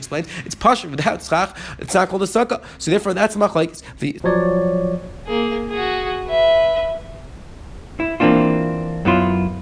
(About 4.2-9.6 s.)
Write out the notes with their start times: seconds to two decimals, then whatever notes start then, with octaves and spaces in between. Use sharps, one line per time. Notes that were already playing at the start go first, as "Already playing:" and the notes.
4.24 F3 F#3 C#5 D5
5.27 A#3 G#4
5.70 F#4 G#4
6.27 B4 E5
8.00 E4
8.20 E3 A#3 C4 D4 F4
9.05 F#2 B3 E4 F4 C6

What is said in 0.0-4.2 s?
explains. It's pasuk without schach. It's not called a sukkah. So therefore, that's machlekes.